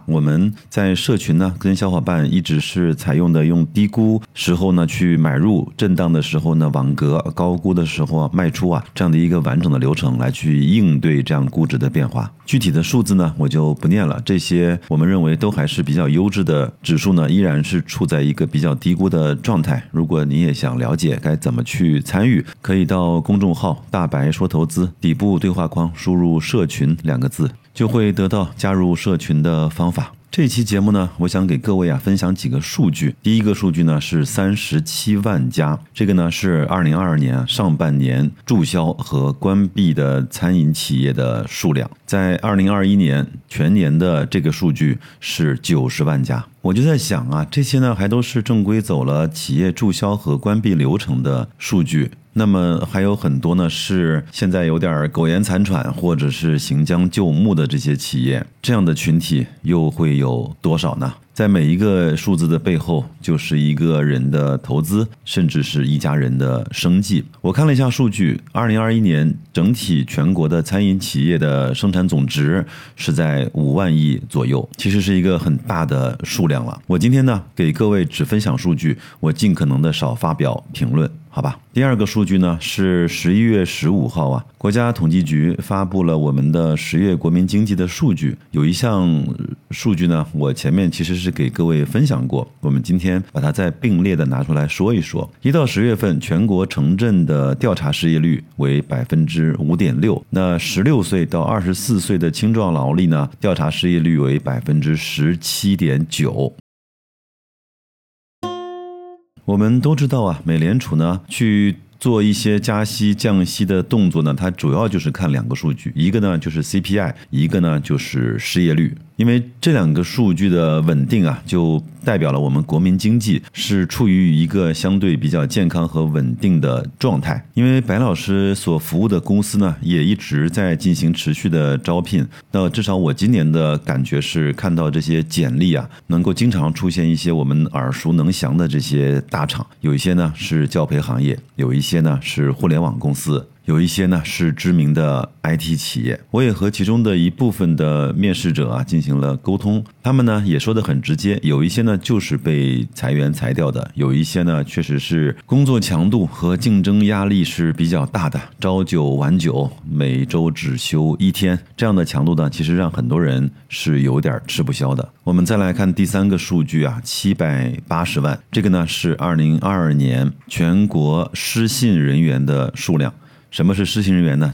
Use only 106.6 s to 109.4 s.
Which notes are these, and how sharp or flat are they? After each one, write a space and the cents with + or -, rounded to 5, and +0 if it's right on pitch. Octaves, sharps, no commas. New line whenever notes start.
F4 +30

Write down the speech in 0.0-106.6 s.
我们在社群呢，跟小伙伴一直是采用的用低估时候呢去买入，震荡的时候呢网格，高估的时候卖出啊，这样的一个完整的流程来去应对这样估值的变化。具体的数字呢，我就不念了。这些我们认为都还是比较优质的指数呢，依然是处在一个比较低估的状态。如果你也想了解该怎么去参与，可以到公众。众号大白说投资底部对话框输入“社群”两个字，就会得到加入社群的方法。这期节目呢，我想给各位啊分享几个数据。第一个数据呢是三十七万家，这个呢是二零二二年上半年注销和关闭的餐饮企业的数量。在二零二一年全年的这个数据是九十万家。我就在想啊，这些呢还都是正规走了企业注销和关闭流程的数据。那么还有很多呢，是现在有点苟延残喘，或者是行将就木的这些企业，这样的群体又会有多少呢？在每一个数字的背后，就是一个人的投资，甚至是一家人的生计。我看了一下数据，二零二一年整体全国的餐饮企业的生产总值是在五万亿左右，其实是一个很大的数量了。我今天呢，给各位只分享数据，我尽可能的少发表评论。好吧，第二个数据呢是十一月十五号啊，国家统计局发布了我们的十月国民经济的数据。有一项数据呢，我前面其实是给各位分享过，我们今天把它再并列的拿出来说一说。一到十月份，全国城镇的调查失业率为百分之五点六，那十六岁到二十四岁的青壮劳力呢，调查失业率为百分之十七点九。